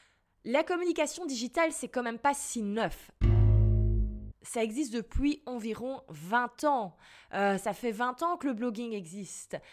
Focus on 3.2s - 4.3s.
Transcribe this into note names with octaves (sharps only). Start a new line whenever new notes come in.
G#1 F4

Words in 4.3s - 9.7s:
Ça existe depuis environ 20 ans. Euh, ça fait 20 ans que le blogging existe.